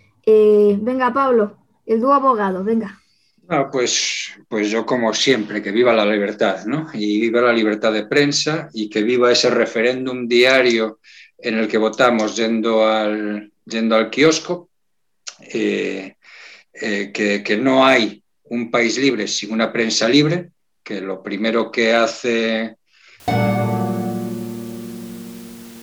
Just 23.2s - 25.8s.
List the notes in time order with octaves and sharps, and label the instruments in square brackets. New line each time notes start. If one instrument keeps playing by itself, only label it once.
[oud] A#2 F#3 [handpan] G3 A3 D4 [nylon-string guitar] F#5